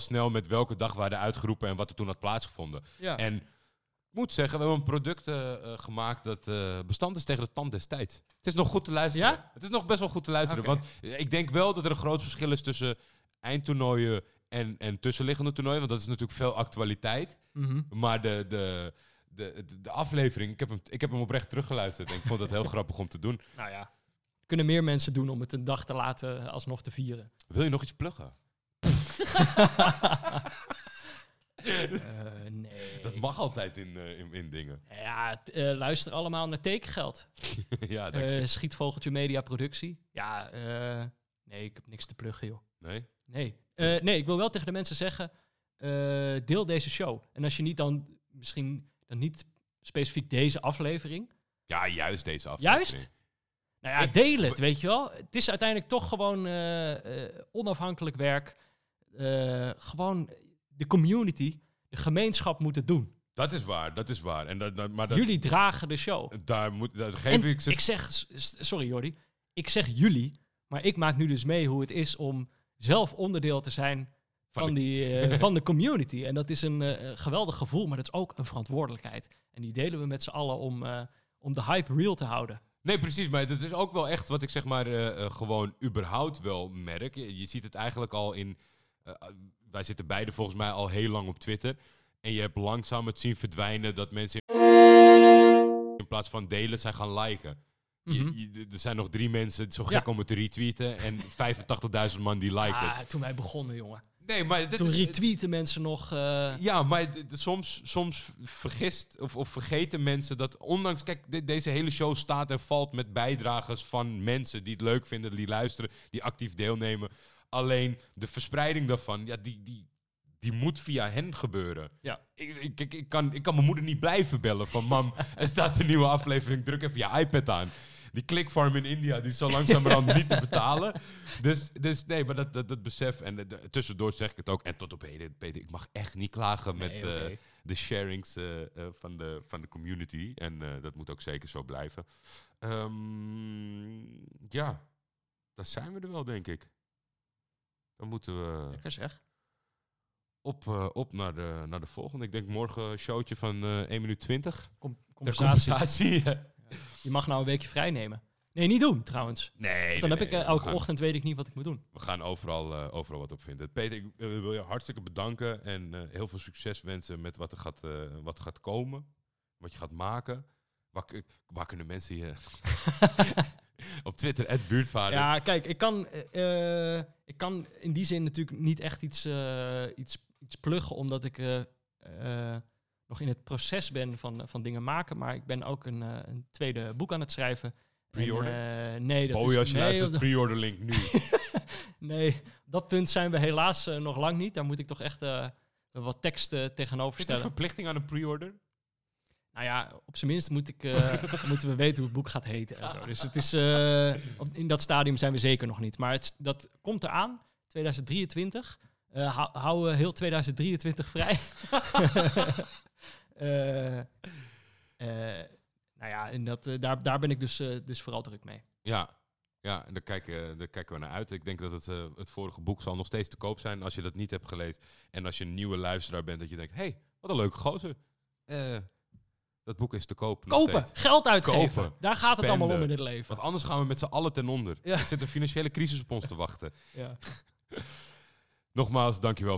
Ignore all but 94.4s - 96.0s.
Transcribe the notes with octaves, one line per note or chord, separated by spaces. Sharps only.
A#3 F4